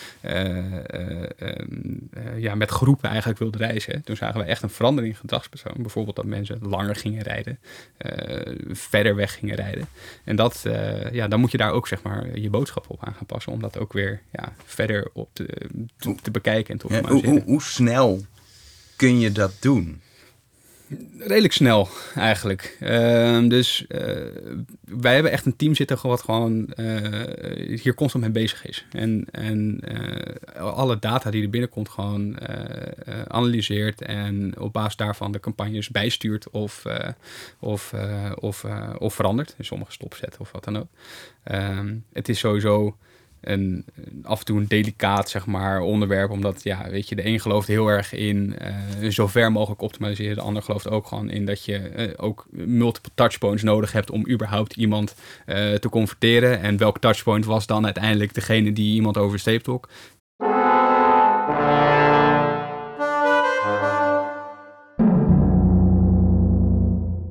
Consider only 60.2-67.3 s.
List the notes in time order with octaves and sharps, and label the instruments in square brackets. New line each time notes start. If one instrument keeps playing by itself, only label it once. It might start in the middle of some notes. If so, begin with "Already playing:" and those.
[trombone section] G#3 B3 C4 F#4 G#4 A4
A#1 D3 A4
[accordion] D4
B4
C5
G#2
D4
[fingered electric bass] F3 F#3 G#3 A3
D3
A#1 F2 F#3